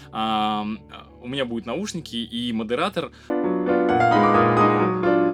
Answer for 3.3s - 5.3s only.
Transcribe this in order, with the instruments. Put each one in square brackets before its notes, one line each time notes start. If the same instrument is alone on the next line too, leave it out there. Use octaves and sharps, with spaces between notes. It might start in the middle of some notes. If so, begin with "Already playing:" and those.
Already playing: [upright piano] B3 D4 F4
F#3
B3 D4 F4
A#2 F#5
F5
G#3 D#4 B5
D6
A#2 D#6
G#3 D#4 D#6
F#3
D4 F4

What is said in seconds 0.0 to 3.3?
А, у меня будут наушники, и модератор